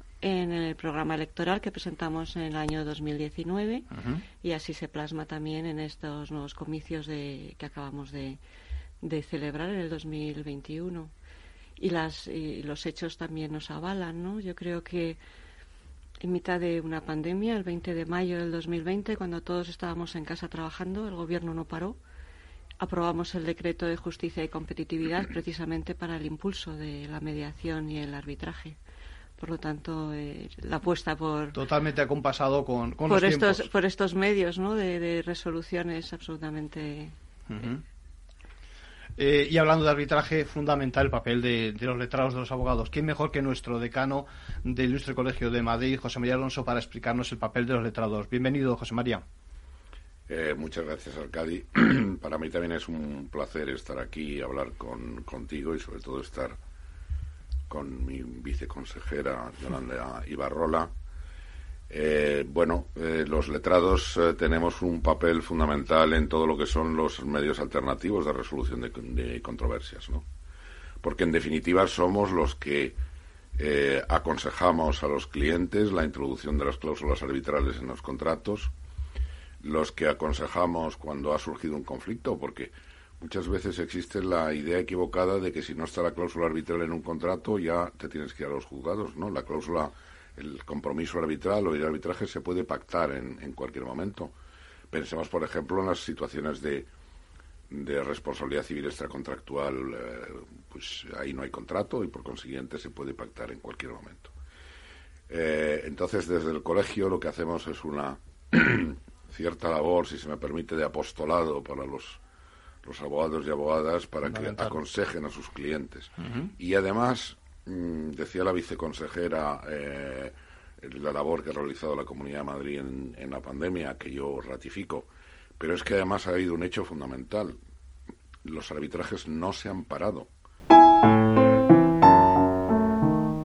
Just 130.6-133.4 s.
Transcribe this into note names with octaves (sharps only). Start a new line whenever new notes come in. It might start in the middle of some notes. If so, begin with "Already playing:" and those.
E4 G#5
A2
C4
E3
F#2 A5
F#2
A3
D#3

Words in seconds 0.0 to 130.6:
en el programa electoral que presentamos en el año 2019 y así se plasma también en estos nuevos comicios de, que acabamos de, de celebrar en el 2021 y, las, y los hechos también nos avalan, ¿no? Yo creo que en mitad de una pandemia, el 20 de mayo del 2020, cuando todos estábamos en casa trabajando, el gobierno no paró. Aprobamos el decreto de justicia y competitividad precisamente para el impulso de la mediación y el arbitraje. Por lo tanto, eh, la apuesta por, Totalmente acompasado con, con por los estos, tiempos. por estos medios ¿no? de, de resolución es absolutamente Ujú. Eh, y hablando de arbitraje, fundamental el papel de, de los letrados de los abogados. ¿Quién mejor que nuestro decano del Ilustre Colegio de Madrid, José María Alonso, para explicarnos el papel de los letrados? Bienvenido, José María. Eh, muchas gracias, Arcadi. Para mí también es un placer estar aquí y hablar con, contigo y sobre todo estar con mi viceconsejera Yolanda Ibarrola. Eh, bueno, eh, los letrados eh, tenemos un papel fundamental en todo lo que son los medios alternativos de resolución de, de controversias, ¿no? Porque en definitiva somos los que aconsejamos a los clientes la introducción de las cláusulas arbitrales en los contratos, los que aconsejamos cuando ha surgido un conflicto, porque muchas veces existe la idea equivocada de que si no está la cláusula arbitral en un contrato ya te tienes que ir a los juzgados, ¿no? La cláusula, el compromiso arbitral o el arbitraje se puede pactar en, en cualquier momento. Pensemos, por ejemplo, en las situaciones de, de responsabilidad civil extracontractual, eh, pues ahí no hay contrato y por consiguiente se puede pactar en cualquier momento. Eh, entonces, desde el colegio lo que hacemos es una cierta labor, si se me permite, de apostolado para los, los abogados y abogadas para que aconsejen a sus clientes. Y además, mm, decía la viceconsejera, eh, la labor que ha realizado la Comunidad de Madrid en, en la pandemia, que yo ratifico, pero es que además ha habido un hecho fundamental. Los arbitrajes no se han parado